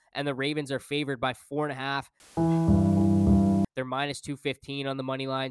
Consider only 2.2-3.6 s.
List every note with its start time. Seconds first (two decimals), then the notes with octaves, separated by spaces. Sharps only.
2.37 E3
2.68 G2
2.97 E3
3.27 G2